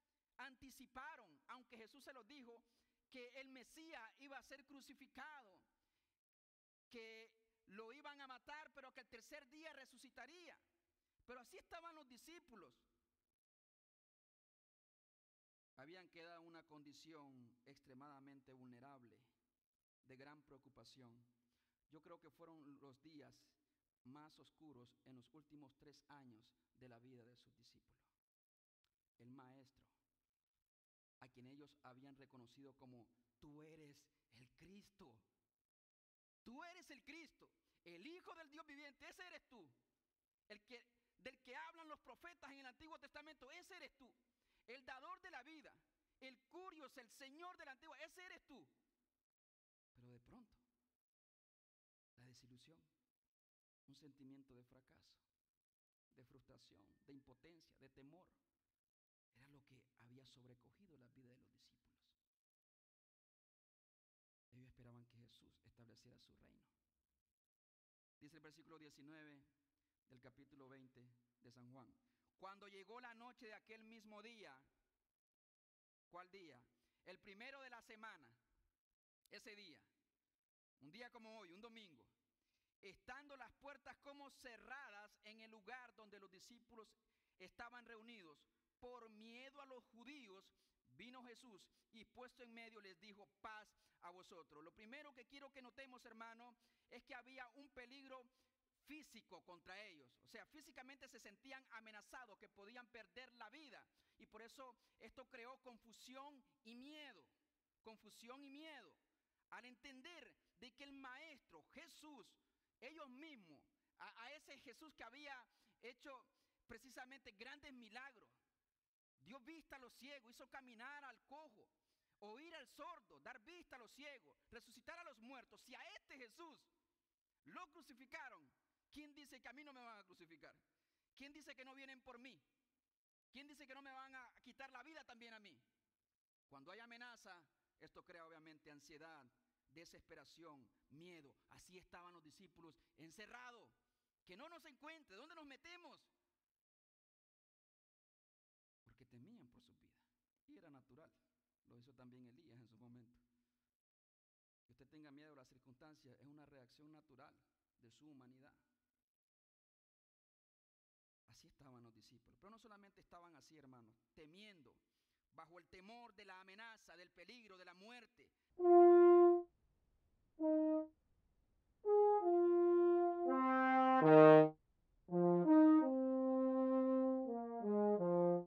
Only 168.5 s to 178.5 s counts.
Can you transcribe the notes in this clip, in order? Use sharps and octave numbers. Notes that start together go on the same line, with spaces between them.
F4
D#4
G#4
F4
C4
D#3
F3
D#4
C4
A#3
G#3
F3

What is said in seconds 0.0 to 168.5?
anticiparon, aunque Jesús se los dijo, que el Mesías iba a ser crucificado, que lo iban a matar, pero que el tercer día resucitaría. Pero así estaban los discípulos. Habían quedado en una condición extremadamente vulnerable, de gran preocupación. Yo creo que fueron los días más oscuros en los últimos tres años de la vida de sus discípulos. El maestro, a quien ellos habían reconocido como tú eres el Cristo. Tú eres el Cristo, el Hijo del Dios viviente, ese eres tú. El que del que hablan los profetas en el Antiguo Testamento, ese eres tú. El dador de la vida, el curios, el Señor del Antiguo, ese eres tú. Pero de pronto, la desilusión, un sentimiento de fracaso, de frustración, de impotencia, de temor, era lo que había sobrecogido la vida de los discípulos. Ellos esperaban que Jesús estableciera su reino. Dice el versículo 19 del capítulo 20 de San Juan. Cuando llegó la noche de aquel mismo día, ¿cuál día? El primero de la semana, ese día, un día como hoy, un domingo, estando las puertas como cerradas en el lugar donde los discípulos estaban reunidos, por miedo a los judíos, vino Jesús y puesto en medio les dijo paz a vosotros. Lo primero que quiero que notemos, hermano, es que había un peligro físico contra ellos. O sea, físicamente se sentían amenazados, que podían perder la vida. Y por eso esto creó confusión y miedo. Confusión y miedo. Al entender de que el Maestro, Jesús, ellos mismos, a, ese Jesús que había hecho precisamente grandes milagros, dio vista a los ciegos, hizo caminar al cojo. oír al sordo, dar vista a los ciegos, resucitar a los muertos, si a este Jesús lo crucificaron, ¿quién dice que a mí no me van a crucificar? ¿Quién dice que no vienen por mí? ¿Quién dice que no me van a quitar la vida también a mí? Cuando hay amenaza, esto crea obviamente ansiedad, desesperación, miedo. Así estaban los discípulos encerrados. Que no nos encuentre. ¿Dónde nos metemos? Porque temían por su vida. Y era natural. Lo hizo también Elías en su momento. Que usted tenga miedo a las circunstancias es una reacción natural de su humanidad. Así estaban los discípulos. Pero no solamente estaban así, hermanos, temiendo, bajo el temor de la amenaza, del peligro, de la muerte.